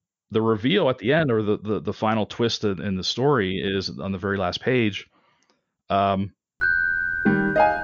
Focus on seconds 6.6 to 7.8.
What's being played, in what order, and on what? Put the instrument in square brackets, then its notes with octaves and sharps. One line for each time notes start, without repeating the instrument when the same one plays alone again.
[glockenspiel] F#6 G6
[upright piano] D#3 G3
D#5 F5 G#5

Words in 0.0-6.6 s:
the reveal at the end or the the, the final twist in in the story is on the very last page. Um,